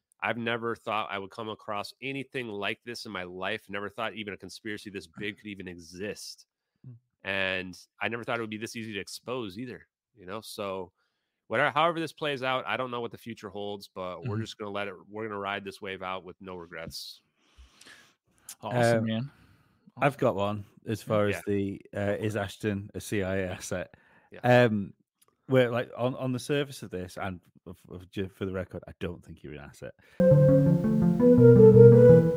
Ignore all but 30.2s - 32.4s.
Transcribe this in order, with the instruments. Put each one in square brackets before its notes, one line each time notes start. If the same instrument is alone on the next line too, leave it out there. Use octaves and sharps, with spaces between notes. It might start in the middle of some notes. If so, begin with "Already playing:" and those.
Already playing: [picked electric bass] F#3 [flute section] C5
[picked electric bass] D3
C#4
F3
A3
F3
[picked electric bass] B3 [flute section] B4
[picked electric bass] B2 [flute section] A#4
[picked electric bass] G3 [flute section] A4
[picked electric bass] B2 [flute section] A#4
[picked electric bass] A#3 [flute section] B4
[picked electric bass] E3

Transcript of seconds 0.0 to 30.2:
I've never thought I would come across anything like this in my life. Never thought even a conspiracy this big could even exist. And I never thought it would be this easy to expose either, you know? So, whatever, however this plays out, I don't know what the future holds, but we're Mhm. just going to let it, we're going to ride this wave out with no regrets. awesome, Um, man. I've got one as far Yeah. as the uh, is Ashton a CIA asset? Yeah. Um, where like on, on the surface of this, and of, for the record, I don't think you're an asset.